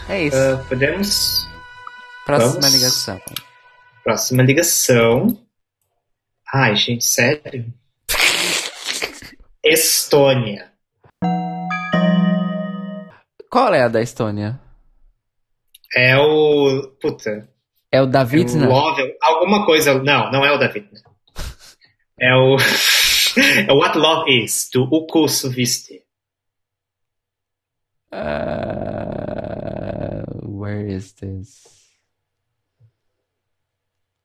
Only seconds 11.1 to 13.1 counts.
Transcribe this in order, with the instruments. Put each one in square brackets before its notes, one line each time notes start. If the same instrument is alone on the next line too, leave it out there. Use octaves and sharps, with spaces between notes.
[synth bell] F3 F#5
D#6 G#6 D7
F3 G3 D#5 D#6 A#6 F#7